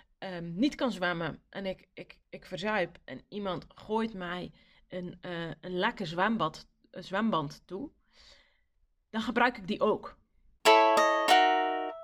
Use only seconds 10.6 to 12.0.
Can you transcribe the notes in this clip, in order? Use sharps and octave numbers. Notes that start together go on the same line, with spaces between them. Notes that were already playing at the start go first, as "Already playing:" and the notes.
E4 A4 C#5 E5
D#5
D#4 F#4 A#4 E5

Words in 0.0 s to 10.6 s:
um, niet kan zwemmen en ik, ik, ik verzuip en iemand gooit mij een, uh, een lekker zwembad, een zwemband toe, dan gebruik ik die ook.